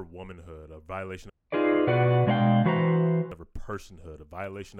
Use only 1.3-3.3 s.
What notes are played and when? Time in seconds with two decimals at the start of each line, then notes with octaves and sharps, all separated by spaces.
1.52 D#4 F4 G#4 B4 D5
1.87 B2 F#4 B4 D5 F#5
2.27 B2 G#3 D4 C#5 F5 G5
2.65 E3 F#4 B4 C5 A#5